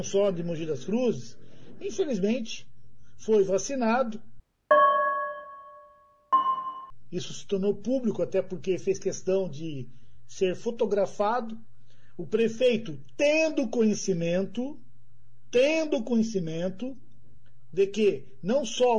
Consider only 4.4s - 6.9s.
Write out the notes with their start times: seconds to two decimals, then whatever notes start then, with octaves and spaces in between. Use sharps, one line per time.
4.71 D5 C#6
6.33 C6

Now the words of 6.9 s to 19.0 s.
isso se tornou público até porque fez questão de ser fotografado. O prefeito, tendo conhecimento, tendo conhecimento de que não só